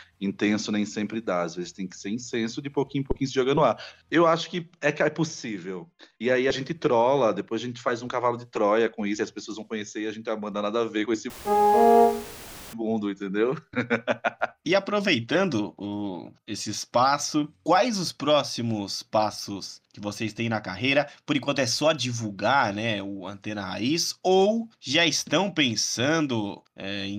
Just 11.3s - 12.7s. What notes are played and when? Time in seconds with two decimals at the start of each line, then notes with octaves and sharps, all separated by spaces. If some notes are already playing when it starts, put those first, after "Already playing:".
11.46 G#3 G#4
11.74 A#3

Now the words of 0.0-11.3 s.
intenso nem sempre dá. Às vezes tem que ser incenso de pouquinho em pouquinho se jogando no ar. Eu acho que é, que é possível. E aí a gente trola, depois a gente faz um cavalo de Troia com isso, e as pessoas vão conhecer e a gente não manda nada a ver com esse